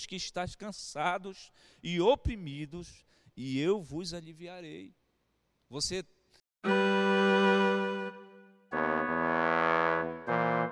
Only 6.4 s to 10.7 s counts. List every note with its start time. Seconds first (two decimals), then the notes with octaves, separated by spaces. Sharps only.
6.64 G3 B4
8.72 D#2 B3 C#5
9.08 E2
10.28 A#2 E3 C5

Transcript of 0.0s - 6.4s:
que estáis cansados e oprimidos, e eu vos aliviarei. Você